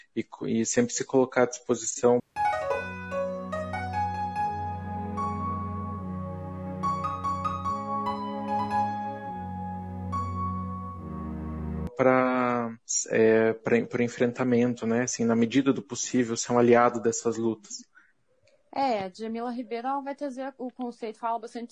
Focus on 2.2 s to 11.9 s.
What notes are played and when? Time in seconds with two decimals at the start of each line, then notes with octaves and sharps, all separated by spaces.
2.36 G#5
2.45 F#5
2.52 D#5
2.61 C#5
2.70 F#2 F#3 B3 B4
3.11 C#5
3.52 D#5
3.73 F#5
3.93 G#5
4.14 G#5
4.35 F#2 D#3 G#3 B3 G#5
5.17 C#6
6.00 F#2 D#3 F#3 C#4
6.83 C#6
7.04 D#6
7.24 C#6
7.45 D#6
7.65 G#2 G#3 C#4 C#6
8.06 B5
8.48 G#5
8.59 B5
8.71 G#5
9.30 F#1 F#2 F#3 B3
10.12 C#6
10.95 D#2 D#3 F#3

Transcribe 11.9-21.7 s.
para é, para enfrentamento, né? Assim, na medida do possível, ser um aliado dessas lutas. É, a Jamila Ribeiro vai trazer o conceito, fala bastante